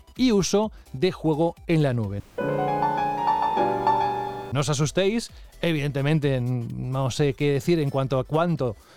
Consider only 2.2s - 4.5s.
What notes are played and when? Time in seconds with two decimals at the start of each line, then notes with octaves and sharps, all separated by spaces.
2.38 D3 F3 G#3 C#4 B4
2.48 C5
2.58 F#5
2.68 G#5
2.82 A5
2.97 G#5
3.17 A#5
3.27 A5
3.42 A5
3.56 B2 G3 B3 D4 F4 G#5
3.87 A5
4.01 G#5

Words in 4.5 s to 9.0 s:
No os asustéis, evidentemente no sé qué decir en cuanto a cuánto